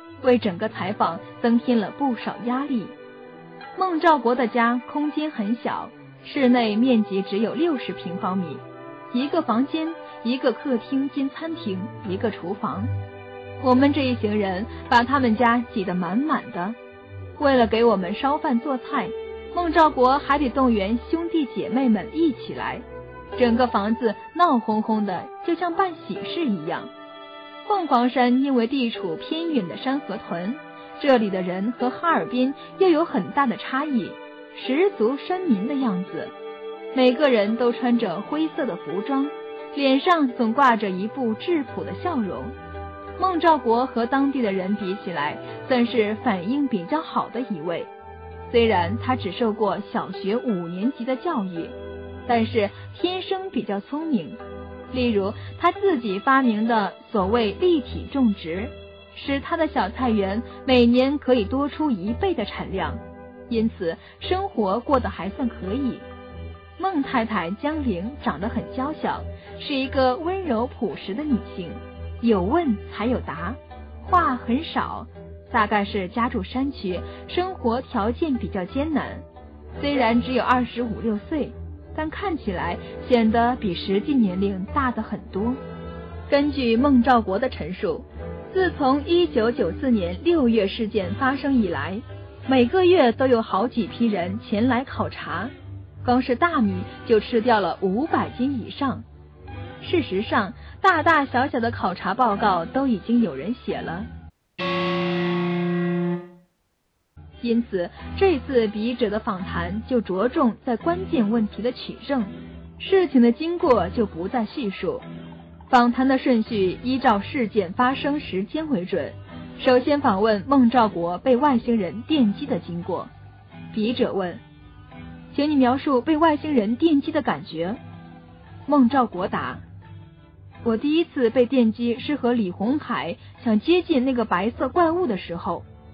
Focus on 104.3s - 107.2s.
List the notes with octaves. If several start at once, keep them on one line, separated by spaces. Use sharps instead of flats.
F3 C#5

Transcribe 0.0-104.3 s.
为整个采访增添了不少压力。孟兆国的家空间很小，室内面积只有六十平方米，一个房间、一个客厅兼餐厅、一个厨房。我们这一行人把他们家挤得满满的。为了给我们烧饭做菜，孟兆国还得动员兄弟姐妹们一起来，整个房子闹哄哄的，就像办喜事一样。凤凰山因为地处偏远的山河屯。这里的人和哈尔滨又有很大的差异，十足山民的样子。每个人都穿着灰色的服装，脸上总挂着一副质朴的笑容。孟兆国和当地的人比起来，算是反应比较好的一位。虽然他只受过小学五年级的教育，但是天生比较聪明。例如他自己发明的所谓立体种植。使他的小菜园每年可以多出一倍的产量，因此生活过得还算可以。孟太太江玲长得很娇小，是一个温柔朴实的女性，有问才有答，话很少。大概是家住山区，生活条件比较艰难。虽然只有二十五六岁，但看起来显得比实际年龄大的很多。根据孟兆国的陈述。自从一九九四年六月事件发生以来，每个月都有好几批人前来考察，光是大米就吃掉了五百斤以上。事实上，大大小小的考察报告都已经有人写了，